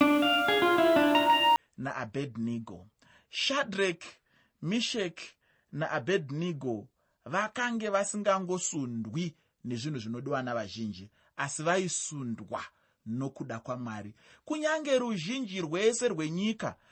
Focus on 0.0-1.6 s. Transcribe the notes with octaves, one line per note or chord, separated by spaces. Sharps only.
D4
F5
G#4
F4
E4
D4
A#5
A#5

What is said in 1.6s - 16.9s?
naabednego. Shadrek mishek naabednego vakange vasingangosundwi nezvinhu zvinodiwa navazhinji asi vaisundwa nokuda kwamwari. Kunyange ruzhinji rwese rwenyika